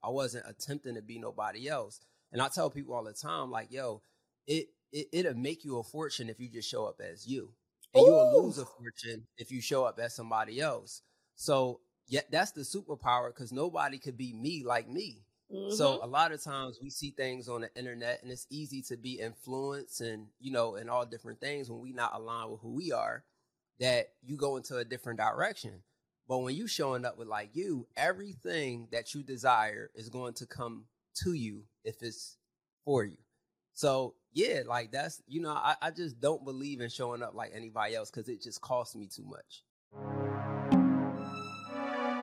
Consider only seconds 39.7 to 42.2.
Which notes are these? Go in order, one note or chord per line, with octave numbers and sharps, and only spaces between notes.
G#2 C#3
F#3 C4
E6
B3 C#4 D5